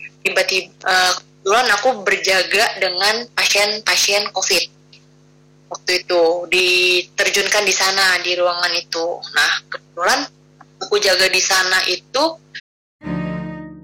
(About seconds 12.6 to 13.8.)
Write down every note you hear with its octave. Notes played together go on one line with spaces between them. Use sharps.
D2 D3 F3 D#4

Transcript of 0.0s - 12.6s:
tiba-tiba eh, kebetulan aku berjaga dengan pasien-pasien covid. Waktu itu diterjunkan di sana di ruangan itu. Nah kebetulan aku jaga di sana itu